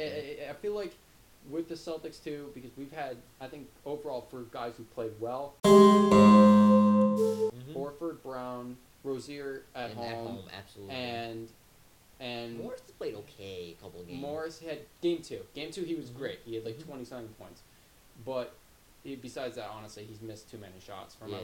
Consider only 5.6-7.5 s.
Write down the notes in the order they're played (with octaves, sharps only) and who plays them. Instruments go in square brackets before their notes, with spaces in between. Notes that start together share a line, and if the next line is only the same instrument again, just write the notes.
[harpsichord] G#3 [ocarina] G4
[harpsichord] G#2 [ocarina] C5
[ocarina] A4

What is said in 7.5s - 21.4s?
Mhm. Horford, Brown, Rozier at And home, absolutely. and and Morris played okay a couple of games. Morris had game two. Game two, he was Mhm. great. He had like Mhm. twenty something points, but he, besides that, honestly, he's missed too many shots from Yeah, him.